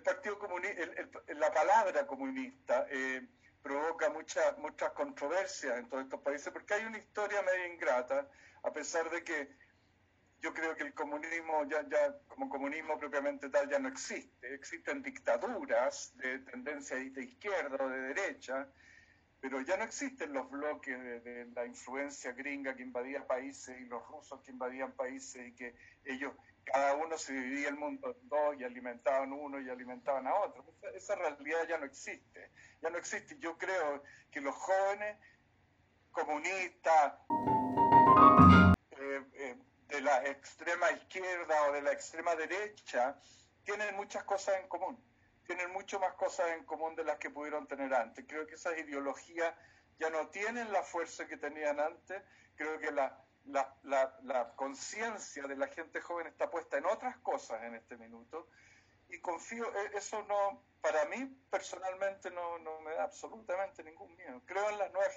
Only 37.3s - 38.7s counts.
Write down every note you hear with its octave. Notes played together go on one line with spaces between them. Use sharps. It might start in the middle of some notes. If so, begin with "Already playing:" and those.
Already playing: A#5
A5
A#5
A#5
C6
D#6
C#6
F#1 F2 C#3 D#6
F6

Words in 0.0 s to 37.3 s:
Partido Comunista, la palabra comunista eh, provoca muchas muchas controversias en todos estos países porque hay una historia medio ingrata, a pesar de que yo creo que el comunismo ya, ya como comunismo propiamente tal ya no existe. Existen dictaduras de tendencia de izquierda o de derecha, pero ya no existen los bloques de, la influencia gringa que invadía países y los rusos que invadían países y que ellos, cada uno se dividía el mundo en dos y alimentaban uno y alimentaban a otro. Esa, realidad ya no existe. Ya no existe. Yo creo que los jóvenes comunistas,